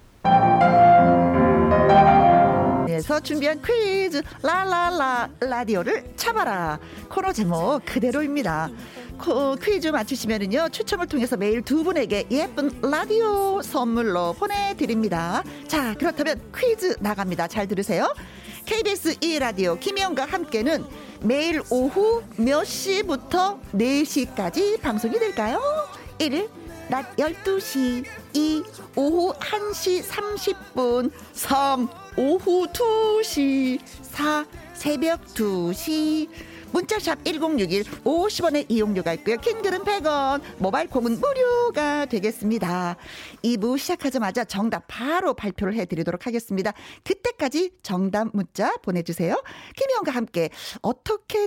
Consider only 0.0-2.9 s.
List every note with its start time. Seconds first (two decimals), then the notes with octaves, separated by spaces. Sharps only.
0.24 A#1 G5
0.43 F3
0.61 A#1 F5
0.79 F3
0.97 F2
1.16 F3
1.34 D#2
1.53 F3
1.70 D#2 D#5
1.89 G3 G5
2.07 C2 F5
2.25 F3
2.44 G1
2.63 C3